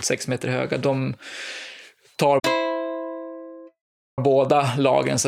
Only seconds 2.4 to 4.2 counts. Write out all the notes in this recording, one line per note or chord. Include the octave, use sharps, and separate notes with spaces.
E4 C5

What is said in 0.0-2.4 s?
sex meter höga. De tar